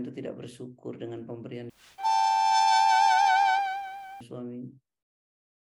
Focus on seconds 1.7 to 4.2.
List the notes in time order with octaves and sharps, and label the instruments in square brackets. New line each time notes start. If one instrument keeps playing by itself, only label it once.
[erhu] G5 [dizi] A5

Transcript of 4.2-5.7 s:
suami.